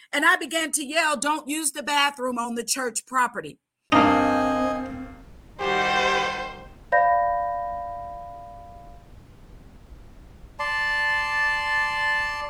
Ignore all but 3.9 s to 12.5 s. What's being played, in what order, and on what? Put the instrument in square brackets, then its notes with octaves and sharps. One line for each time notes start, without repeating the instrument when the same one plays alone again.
[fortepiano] G2 A#3 [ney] C4 [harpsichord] D#4 [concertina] D#5 G#5
[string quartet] D#3 G3 F#4 [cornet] G4 [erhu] C5
[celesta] C5 D5 F5 B5 G6 A#6
[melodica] D5 A5 C6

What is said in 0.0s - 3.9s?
and I began to yell, Don't use the bathroom on the church property.